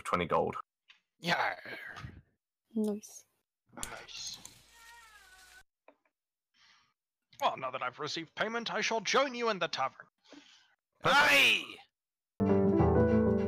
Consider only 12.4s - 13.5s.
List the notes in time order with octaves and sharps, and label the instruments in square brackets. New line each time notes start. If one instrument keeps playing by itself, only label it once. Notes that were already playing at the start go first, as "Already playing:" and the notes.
Already playing: [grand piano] G2 A4
G3
G3
E4
E2 G4
A4
A2 B4
A3
G3